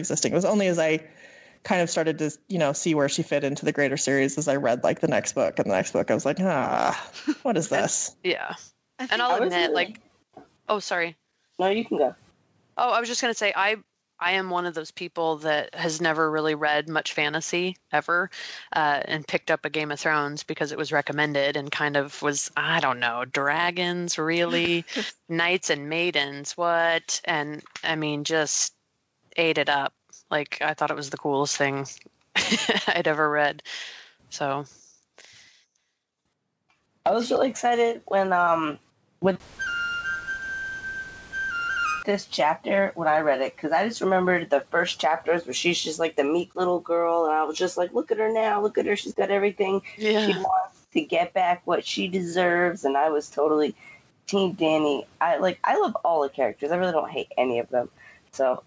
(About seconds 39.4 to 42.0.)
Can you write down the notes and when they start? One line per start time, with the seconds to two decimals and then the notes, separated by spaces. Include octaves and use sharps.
39.59 G6
39.67 F6
40.04 G6
40.27 G6
40.41 G6
41.32 G6
41.51 F6
41.69 G6
41.77 F6
41.85 D#6